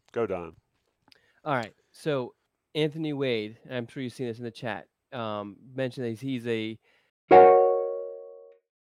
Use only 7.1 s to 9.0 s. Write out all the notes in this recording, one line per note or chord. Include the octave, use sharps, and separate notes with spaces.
F#4 A#4 C#5 D#5 F#5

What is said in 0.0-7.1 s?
Go, Don. All right. So Anthony Wade, I'm sure you've seen this in the chat, um, mentioned that he's a,